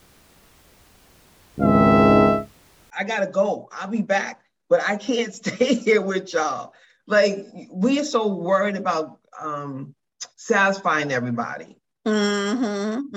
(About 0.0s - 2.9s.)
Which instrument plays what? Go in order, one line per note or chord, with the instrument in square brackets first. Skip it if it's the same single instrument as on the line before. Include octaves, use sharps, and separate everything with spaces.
[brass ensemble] G#1 C#2 D#3 G#3 E5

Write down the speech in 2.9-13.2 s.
I gotta go. I'll be back, but I can't stay here with y'all. Like we are so worried about um satisfying everybody. Mm-hmm, mm-hmm.